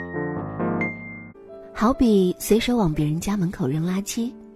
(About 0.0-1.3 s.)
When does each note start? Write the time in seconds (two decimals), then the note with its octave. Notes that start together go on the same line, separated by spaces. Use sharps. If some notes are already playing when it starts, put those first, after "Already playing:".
Already playing: F2 A#6
0.14 D3 F3
0.36 G#1
0.59 G#2 F3 A#3
0.81 C7